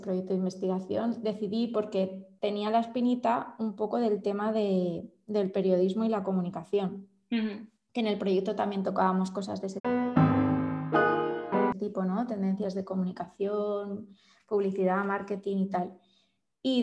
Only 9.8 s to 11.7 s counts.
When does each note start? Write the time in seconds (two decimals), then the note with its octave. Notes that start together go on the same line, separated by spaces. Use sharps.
9.84 B3
10.16 G#1 D#2 C4 E6
10.92 A#3 D#4 F4 G#4 D#6 F#6
11.52 G3 G#3 B3